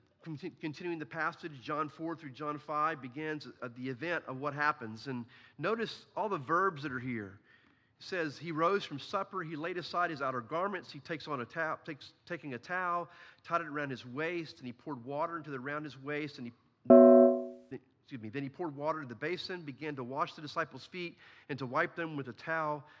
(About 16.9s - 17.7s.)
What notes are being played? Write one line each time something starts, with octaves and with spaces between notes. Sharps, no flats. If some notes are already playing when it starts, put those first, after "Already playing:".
Already playing: B3 F#4 C#5 E5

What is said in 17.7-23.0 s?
excuse me, then he poured water into the basin, began to wash the disciples' feet, and to wipe them with a towel